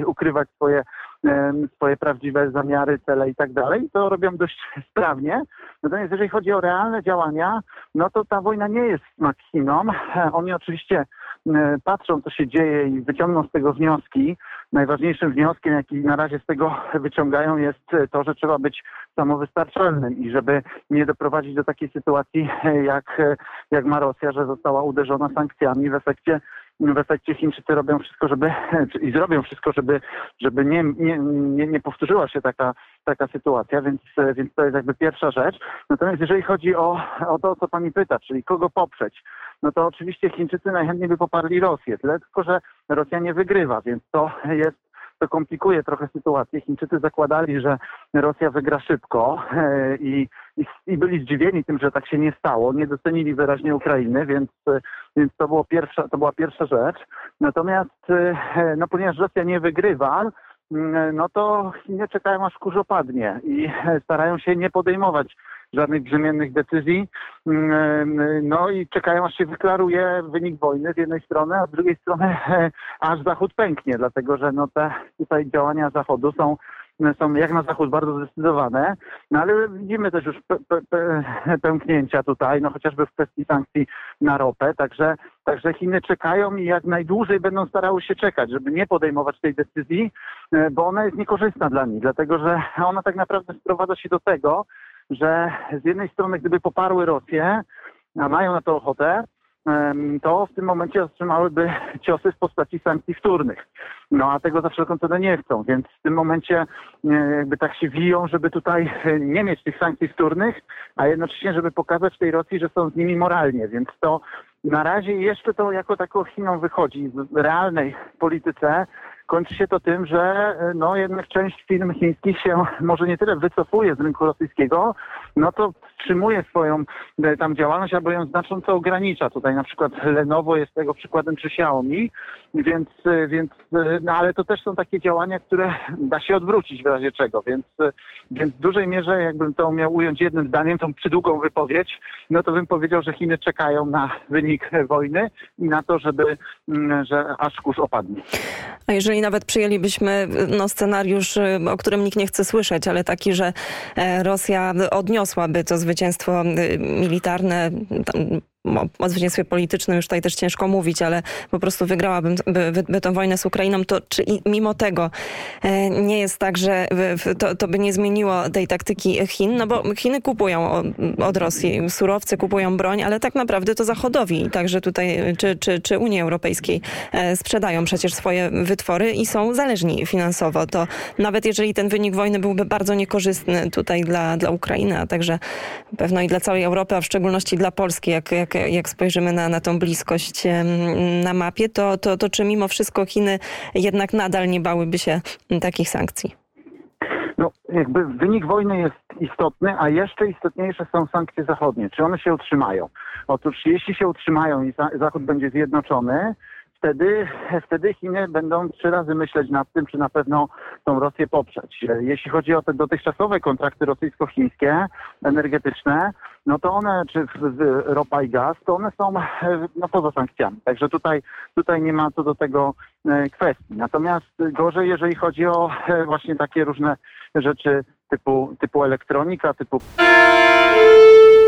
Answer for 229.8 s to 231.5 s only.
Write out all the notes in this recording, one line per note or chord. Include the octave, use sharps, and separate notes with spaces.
A#3 E4 F4
A4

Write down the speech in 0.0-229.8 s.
ukrywać swoje, swoje prawdziwe zamiary, cele i tak dalej. To robią dość sprawnie. Natomiast jeżeli chodzi o realne działania, no to ta wojna nie jest smak Chinom. Oni oczywiście E, patrzą, co się dzieje i wyciągną z tego wnioski. Najważniejszym wnioskiem, jaki na razie z tego wyciągają, jest to, że trzeba być samowystarczalnym i żeby nie doprowadzić do takiej sytuacji, jak, jak ma Rosja, że została uderzona sankcjami w efekcie w efekcie Chińczycy robią wszystko, żeby i zrobią wszystko, żeby, żeby nie, nie, nie powtórzyła się taka, taka sytuacja, więc, więc to jest jakby pierwsza rzecz. Natomiast jeżeli chodzi o, o to, o co pani pyta, czyli kogo poprzeć, no to oczywiście Chińczycy najchętniej by poparli Rosję, tyle tylko, że Rosja nie wygrywa, więc to jest to komplikuje trochę sytuację. Chińczycy zakładali, że Rosja wygra szybko e, i, i, i, byli zdziwieni tym, że tak się nie stało. Nie docenili wyraźnie Ukrainy, więc, więc to, było pierwsza, to była pierwsza rzecz. Natomiast, e, no, ponieważ Rosja nie wygrywa, no to Chiny czekają aż kurz opadnie i starają się nie podejmować żadnych brzemiennych decyzji. Mm, no i czekają, aż się wyklaruje wynik wojny z jednej strony, a z drugiej strony aż Zachód pęknie, dlatego że no te tutaj działania Zachodu są są jak na zachód bardzo zdecydowane, no ale widzimy też już pęknięcia tutaj, no chociażby w kwestii sankcji na ropę, także, także Chiny czekają i jak najdłużej będą starały się czekać, żeby nie podejmować tej decyzji, e, bo ona jest niekorzystna dla nich, dlatego że ona tak naprawdę sprowadza się do tego, że z jednej strony gdyby poparły Rosję, a mają na to ochotę, to w tym momencie otrzymałyby ciosy w postaci sankcji wtórnych. No a tego za wszelką cenę nie chcą, więc w tym momencie e, jakby tak się wiją, żeby tutaj e, nie mieć tych sankcji wtórnych, a jednocześnie, żeby pokazać tej Rosji, że są z nimi moralnie, więc to na razie jeszcze to jako taką Chiną wychodzi w realnej polityce kończy się to tym, że e, no jednak część firm chińskich się może nie tyle wycofuje z rynku rosyjskiego, no to wstrzymuje swoją e, tam działalność albo ją znacząco ogranicza. Tutaj na przykład Lenovo jest tego przykładem czy Xiaomi, więc, e, więc no ale to też są takie działania, które da się odwrócić w razie czego, więc, więc w dużej mierze jakbym to miał ująć jednym zdaniem, tą przydługą wypowiedź, no to bym powiedział, że Chiny czekają na wynik wojny i na to, żeby, mm, że aż kurz opadnie. A jeżeli nawet przyjęlibyśmy no, scenariusz, o którym nikt nie chce słyszeć, ale taki, że e, Rosja odniosłaby to zwycięstwo y, militarne, o zwycięstwie politycznym już tutaj też ciężko mówić, ale po prostu wygrałabym by, by tę wojnę z Ukrainą, to czy mimo tego e, nie jest tak, że to, to by nie zmieniło tej taktyki Chin? No bo Chiny kupują od Rosji surowce, kupują broń, ale tak naprawdę to Zachodowi, także tutaj, czy, czy, czy Unii Europejskiej e, sprzedają przecież swoje wytwory i są zależni finansowo. To nawet jeżeli ten wynik wojny byłby bardzo niekorzystny tutaj dla, dla Ukrainy, a także pewno i dla całej Europy, a w szczególności dla Polski, jak, jak jak, spojrzymy na, na tą bliskość na mapie, to, to, to czy mimo wszystko Chiny jednak nadal nie bałyby się takich sankcji? no, jakby wynik wojny jest istotny, a jeszcze istotniejsze są sankcje zachodnie. Czy one się utrzymają? Otóż jeśli się utrzymają i Zachód będzie zjednoczony, wtedy, wtedy Chiny będą trzy razy myśleć nad tym, czy na pewno tą Rosję poprzeć. Jeśli chodzi o te dotychczasowe kontrakty rosyjsko-chińskie, energetyczne, no to one, czy ropa i gaz, to one są no, poza sankcjami. Także tutaj, tutaj nie ma co do tego e, kwestii. Natomiast gorzej, jeżeli chodzi o e, właśnie takie różne rzeczy typu, typu elektronika, typu